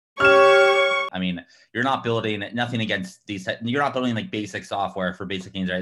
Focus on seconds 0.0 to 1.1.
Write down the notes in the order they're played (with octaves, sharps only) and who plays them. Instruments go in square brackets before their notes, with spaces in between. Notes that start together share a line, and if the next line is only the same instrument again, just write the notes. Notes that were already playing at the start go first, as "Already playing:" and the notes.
[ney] G4 [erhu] C#5 [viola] C#6 [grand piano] F6 E7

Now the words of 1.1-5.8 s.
I mean, you're not building nothing against these. You're not building like basic software for basic needs, right?